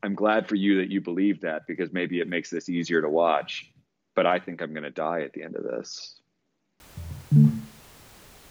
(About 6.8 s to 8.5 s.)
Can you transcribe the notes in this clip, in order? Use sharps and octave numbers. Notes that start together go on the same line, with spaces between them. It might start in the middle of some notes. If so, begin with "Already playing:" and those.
E2
D3 A3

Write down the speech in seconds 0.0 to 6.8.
I'm glad for you that you believe that because maybe it makes this easier to watch but I think I'm going to die at the end of this.